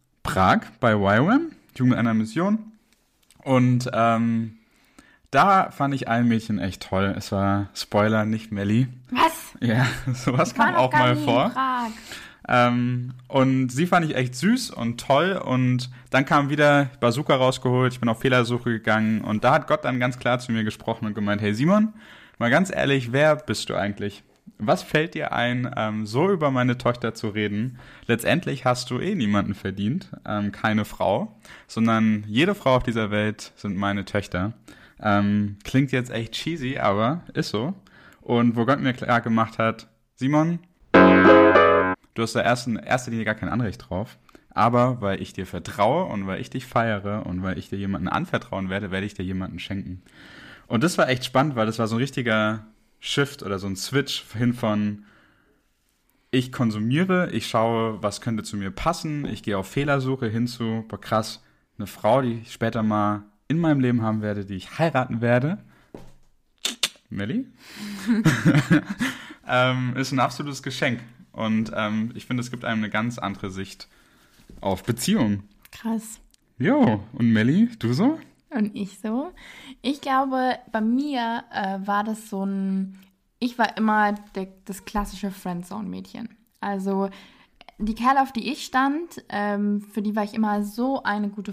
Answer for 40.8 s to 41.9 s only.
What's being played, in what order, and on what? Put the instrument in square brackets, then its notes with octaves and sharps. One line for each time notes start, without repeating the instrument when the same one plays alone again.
[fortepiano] F#2 [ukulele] E4 G#4 C5
[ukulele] E4 G#4 C5
G#4 B4 D5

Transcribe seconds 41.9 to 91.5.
du hast da erst in erster Linie gar kein Anrecht drauf. Aber weil ich dir vertraue und weil ich dich feiere und weil ich dir jemanden anvertrauen werde, werde ich dir jemanden schenken. Und das war echt spannend, weil das war so ein richtiger Shift oder so ein Switch hin von ich konsumiere, ich schaue, was könnte zu mir passen, ich gehe auf Fehlersuche hin zu, boah krass, eine Frau, die ich später mal in meinem Leben haben werde, die ich heiraten werde. Melly? ähm, ist ein absolutes Geschenk. Und ähm, ich finde, es gibt einem eine ganz andere Sicht auf Beziehungen. Krass. Jo, und Melly, du so? Und ich so. Ich glaube, bei mir äh, war das so ein. Ich war immer der, das klassische Friendzone-Mädchen. Also die Kerle, auf die ich stand, ähm, für die war ich immer so eine gute